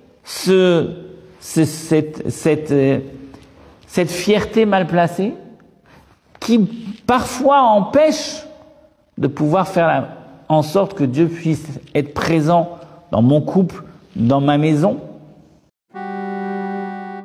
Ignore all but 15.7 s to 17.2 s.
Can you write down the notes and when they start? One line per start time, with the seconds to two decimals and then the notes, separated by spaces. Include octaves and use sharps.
15.94 G3 F#4 G4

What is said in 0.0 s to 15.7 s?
ce, cette, cette, euh, cette fierté mal placée qui parfois empêche de pouvoir faire en sorte que Dieu puisse être présent dans mon couple, dans ma maison,